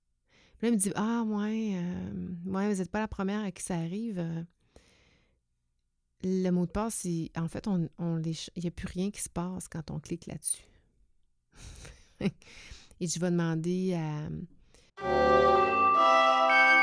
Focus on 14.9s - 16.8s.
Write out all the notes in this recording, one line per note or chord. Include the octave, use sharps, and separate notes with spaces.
D2 C3 F#3 G4
F#2 D6
C4 E4 E5 D#6
G6 C#7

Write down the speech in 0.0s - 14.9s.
Puis là, il me dit Ah, ouais, euh, ouais vous n'êtes pas la première à qui ça arrive. Le mot de passe, en fait, on, il n'y a plus rien qui se passe quand on clique là-dessus. Et je vais demander à,